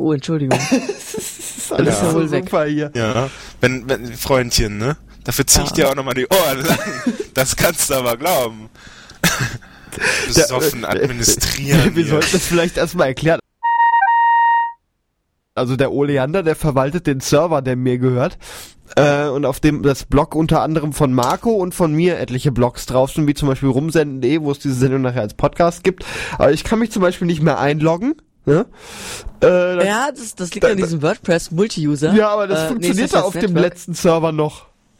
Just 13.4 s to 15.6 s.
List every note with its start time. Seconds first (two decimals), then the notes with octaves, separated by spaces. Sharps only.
13.63 A#5
13.78 A#5
13.92 A#5
14.01 G5
14.07 A#5